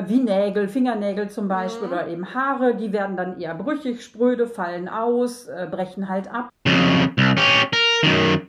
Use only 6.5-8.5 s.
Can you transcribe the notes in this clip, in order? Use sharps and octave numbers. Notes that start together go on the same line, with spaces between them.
F2 C#3
C2
C#4 G4
A#4
F#2 D#3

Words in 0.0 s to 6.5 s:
wie Nägel, Fingernägel zum Beispiel Mhm. oder eben Haare, die werden dann eher brüchig, spröde, fallen aus, äh, brechen halt ab